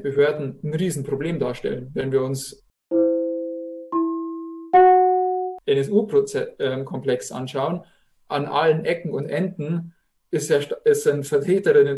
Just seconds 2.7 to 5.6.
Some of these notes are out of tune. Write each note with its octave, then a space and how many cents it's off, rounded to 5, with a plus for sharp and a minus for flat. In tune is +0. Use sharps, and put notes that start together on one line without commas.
E4 +0 C5 -25
E4 +0 C6 +30
F#4 +0 F#5 -15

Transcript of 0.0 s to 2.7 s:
Behörden ein Riesenproblem darstellen. Wenn wir uns